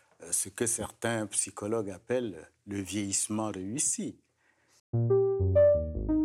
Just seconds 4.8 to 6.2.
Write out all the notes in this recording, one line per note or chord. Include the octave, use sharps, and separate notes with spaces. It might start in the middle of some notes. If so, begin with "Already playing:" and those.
A#2
G4
F#2
D5
D#2
G#1
D#4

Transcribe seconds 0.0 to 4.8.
euh, ce que certains psychologues appellent le vieillissement réussi.